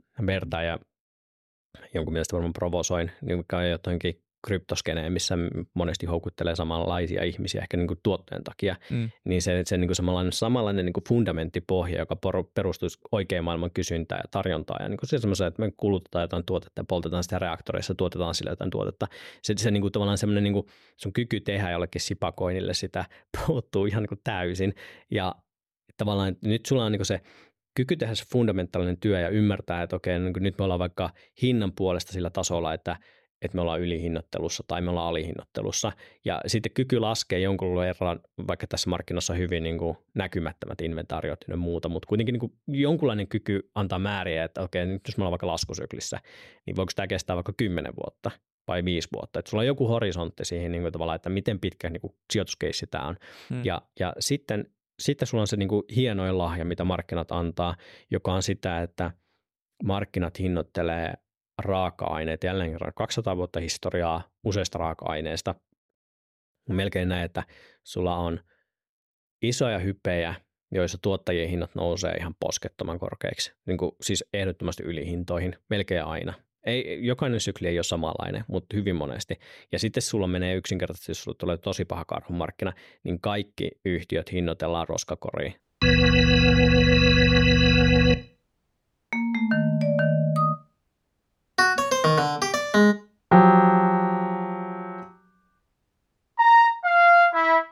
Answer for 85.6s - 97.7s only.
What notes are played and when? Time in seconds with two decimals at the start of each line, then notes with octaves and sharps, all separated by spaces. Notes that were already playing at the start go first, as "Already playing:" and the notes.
85.82 F#1 C#2 A#2 E3 B3 B4
89.13 A#3
89.35 A3
89.51 D#3
89.81 D5
89.99 D#3
90.36 D#6
91.59 F#4
91.78 C#5
91.92 C5
92.04 D#3
92.18 D3
92.42 G4
92.54 D5
92.74 G#3
93.31 F3 F#3 G4
96.38 A#5
96.83 F5
97.32 E4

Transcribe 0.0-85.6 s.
vertaan ja jonkun mielestä varmaan provosoin, niin jotenkin kryptoskeneen, missä monesti houkuttelee samanlaisia ihmisiä ehkä niin kuin tuotteen takia, mm. niin se, se niin kuin samanlainen, samanlainen niin kuin fundamenttipohja, joka perustuisi oikein maailman kysyntään ja tarjontaan ja niin kuin se semmoisen, että me kulutetaan jotain tuotetta ja poltetaan sitä reaktoreissa, tuotetaan sille jotain tuotetta. Se, se niin kuin tavallaan semmoinen niin kuin sun kyky tehdä jollekin sipakoinille sitä puuttuu ihan niin kuin täysin ja tavallaan nyt sulla on niin kuin se kyky tehdä se fundamentaalinen työ ja ymmärtää, että okei, niin nyt me ollaan vaikka hinnan puolesta sillä tasolla, että että me ollaan ylihinnottelussa tai me ollaan alihinnottelussa. Ja sitten kyky laskee jonkun verran, vaikka tässä markkinassa hyvin niin kuin näkymättömät inventaariot ja muuta, mutta kuitenkin niin kuin jonkunlainen kyky antaa määriä, että okei, nyt jos me ollaan vaikka laskusyklissä, niin voiko tämä kestää vaikka 10 vuotta vai viisi vuotta. Että sulla on joku horisontti siihen niin kuin tavallaan, että miten pitkä niin kuin sijoituskeissi tämä on. Hmm. Ja, ja sitten, sitten sulla on se niin kuin hienoin lahja, mitä markkinat antaa, joka on sitä, että markkinat hinnoittelee raaka-aineet, jälleen kerran 200 vuotta historiaa useista raaka-aineista. Melkein näin, että sulla on isoja hypejä, joissa tuottajien hinnat nousee ihan poskettoman korkeiksi, niin kuin siis ehdottomasti ylihintoihin, melkein aina. Ei, jokainen sykli ei ole samanlainen, mutta hyvin monesti. Ja sitten sulla menee yksinkertaisesti, jos sulla tulee tosi paha karhumarkkina, niin kaikki yhtiöt hinnoitellaan roskakoriin.